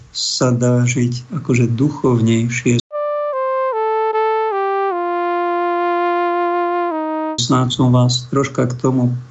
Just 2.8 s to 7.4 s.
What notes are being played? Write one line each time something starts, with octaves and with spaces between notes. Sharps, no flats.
D5
C5
A4
A4
G4
F4
D#4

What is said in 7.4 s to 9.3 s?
Snáď som vás troška k tomu